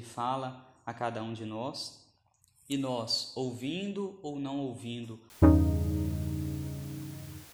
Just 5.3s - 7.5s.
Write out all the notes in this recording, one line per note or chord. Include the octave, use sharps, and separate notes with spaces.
E2 G2 C#3 D#4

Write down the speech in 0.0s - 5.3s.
fala a cada um de nós, e nós, ouvindo ou não ouvindo